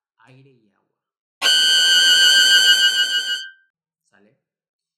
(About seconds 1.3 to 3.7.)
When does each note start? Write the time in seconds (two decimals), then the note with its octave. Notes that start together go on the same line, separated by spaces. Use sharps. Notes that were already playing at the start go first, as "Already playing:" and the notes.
1.42 F#6 G6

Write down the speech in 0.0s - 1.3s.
aire y agua.